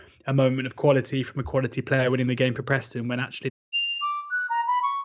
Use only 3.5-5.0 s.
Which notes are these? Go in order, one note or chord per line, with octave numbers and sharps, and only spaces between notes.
F7
D6
F#6
A#5
B5
C#6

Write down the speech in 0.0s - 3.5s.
a moment of quality from a quality player winning the game for Preston when actually